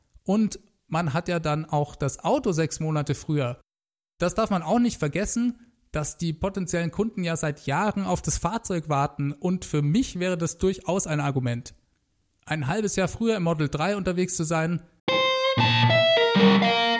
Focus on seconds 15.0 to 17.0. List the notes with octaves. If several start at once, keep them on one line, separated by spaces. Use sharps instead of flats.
C5
A#2 A5
E5
A#4
G3 A#4
A#4 F5